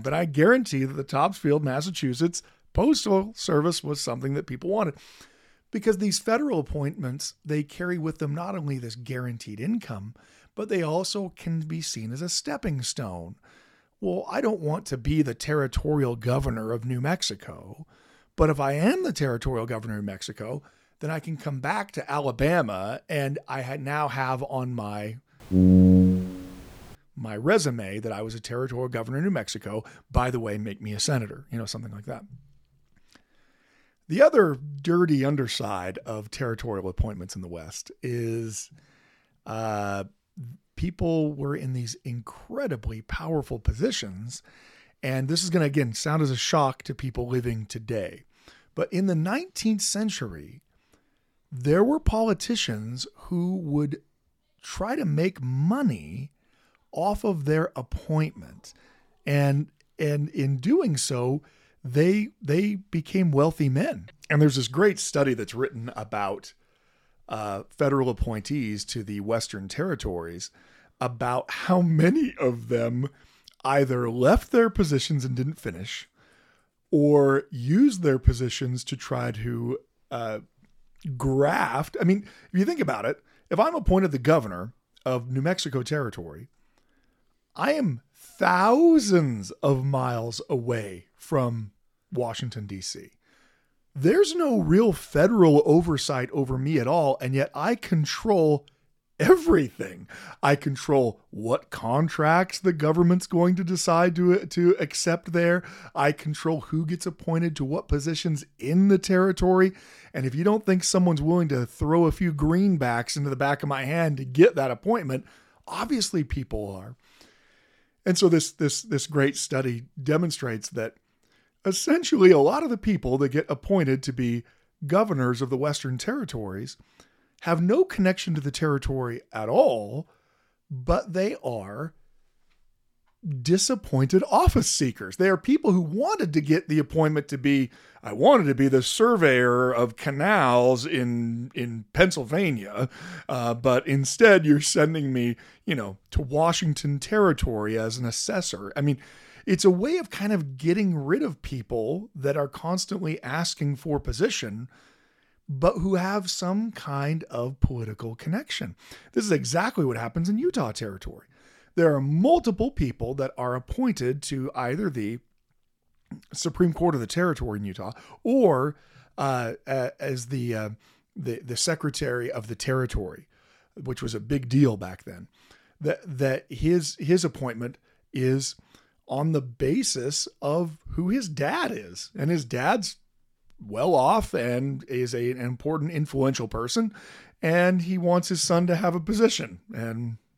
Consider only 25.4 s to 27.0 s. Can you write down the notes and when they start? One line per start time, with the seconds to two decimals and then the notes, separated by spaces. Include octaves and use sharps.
25.52 F#2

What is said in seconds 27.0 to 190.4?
my resume that I was a territorial governor of New Mexico. By the way, make me a senator, you know, something like that. The other dirty underside of territorial appointments in the West is uh, people were in these incredibly powerful positions. And this is going to, again, sound as a shock to people living today. But in the 19th century, there were politicians who would try to make money off of their appointment. And and in doing so they they became wealthy men. And there's this great study that's written about uh, federal appointees to the western territories about how many of them either left their positions and didn't finish or used their positions to try to uh, graft. I mean, if you think about it, if I'm appointed the governor of New Mexico Territory, I am thousands of miles away from Washington, D.C. There's no real federal oversight over me at all, and yet I control everything. I control what contracts the government's going to decide to to accept there. I control who gets appointed to what positions in the territory. And if you don't think someone's willing to throw a few greenbacks into the back of my hand to get that appointment, obviously people are. And so this this this great study demonstrates that essentially a lot of the people that get appointed to be governors of the western territories have no connection to the territory at all, but they are disappointed office seekers. They are people who wanted to get the appointment to be I wanted to be the surveyor of canals in in Pennsylvania, uh, but instead you're sending me, you know, to Washington territory as an assessor. I mean, it's a way of kind of getting rid of people that are constantly asking for position but who have some kind of political connection. This is exactly what happens in Utah territory. There are multiple people that are appointed to either the Supreme Court of the territory in Utah or uh, as the, uh, the the secretary of the territory, which was a big deal back then. That that his his appointment is on the basis of who his dad is, and his dad's well off and is a, an important, influential person, and he wants his son to have a position, and